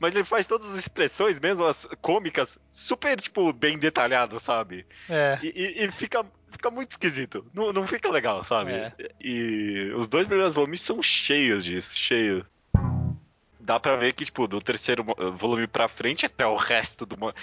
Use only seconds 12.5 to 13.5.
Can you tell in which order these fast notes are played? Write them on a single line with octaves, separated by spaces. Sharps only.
F2 F#3 B2 D#3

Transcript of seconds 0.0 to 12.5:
Mas ele faz todas as expressões, mesmo as cômicas, super, tipo, bem detalhado, sabe? É. E, e, e fica fica muito esquisito. Não, não fica legal, sabe? É. E os dois primeiros volumes são cheios disso, cheios.